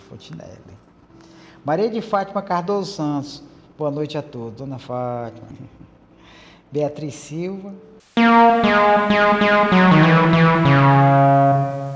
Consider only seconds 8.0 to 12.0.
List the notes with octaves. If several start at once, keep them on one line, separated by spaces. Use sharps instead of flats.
A#3
G#3
G#3
G#3
F#3
D#3
E3
E3
C#3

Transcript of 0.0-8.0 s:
Fontinelli. Maria de Fátima Cardoso Santos, boa noite a todos. Dona Fátima. Beatriz Silva,